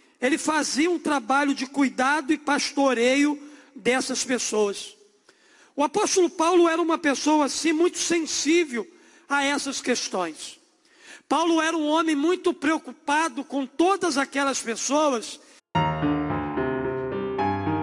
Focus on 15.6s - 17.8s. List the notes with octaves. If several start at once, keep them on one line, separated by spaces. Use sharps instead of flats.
D#2 A#5
D3
D2
C3
C3
G3
G2 G#5
D#3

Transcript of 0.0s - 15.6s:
ele fazia um trabalho de cuidado e pastoreio dessas pessoas. O apóstolo Paulo era uma pessoa assim muito sensível a essas questões. Paulo era um homem muito preocupado com todas aquelas pessoas